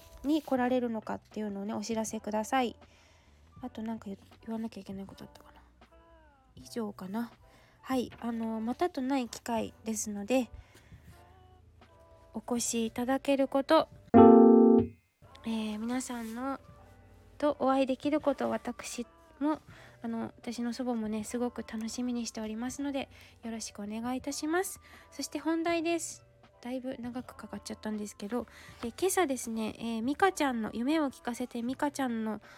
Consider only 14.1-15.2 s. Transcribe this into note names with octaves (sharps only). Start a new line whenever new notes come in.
A#3 C4 F4 G4 A4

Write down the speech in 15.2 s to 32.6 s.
えー、皆さんのとお会いできることを私もあの私の祖母もねすごく楽しみにしておりますのでよろしくお願いいたします。そして本題です。だいぶ長くかかっちゃったんですけど、え今朝ですね、えー、ミカちゃんの夢を聞かせてミカちゃんの